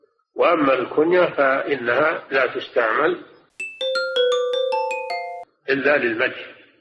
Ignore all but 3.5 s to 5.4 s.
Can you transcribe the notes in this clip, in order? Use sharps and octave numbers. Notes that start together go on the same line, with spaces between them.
E7
C5
F6
B4
D6
C5
A5
D#7
F5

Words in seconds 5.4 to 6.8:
إلا للمدح